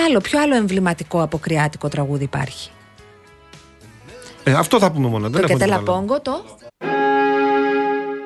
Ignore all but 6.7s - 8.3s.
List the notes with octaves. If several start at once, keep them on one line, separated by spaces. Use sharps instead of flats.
C#4 G#4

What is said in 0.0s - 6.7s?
άλλο, ποιο άλλο εμβληματικό αποκριάτικο τραγούδι υπάρχει; Ε, αυτό θα πούμε μόνο. Δεν το έχω και τίποτα άλλο. τελαπόγκο, το;